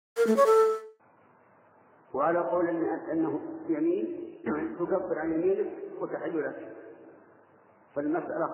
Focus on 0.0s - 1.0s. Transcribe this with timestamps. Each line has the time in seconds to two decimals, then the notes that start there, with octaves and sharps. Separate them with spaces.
0.17 A#4
0.27 A3
0.37 C#5
0.46 A4